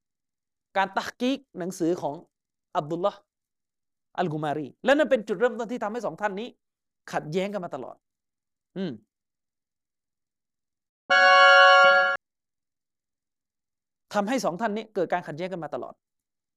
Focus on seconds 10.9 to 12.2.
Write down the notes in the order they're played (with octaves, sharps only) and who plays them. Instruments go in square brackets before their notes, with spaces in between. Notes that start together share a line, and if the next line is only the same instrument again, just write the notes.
[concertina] C#5 F#5 C#6 F6 F#6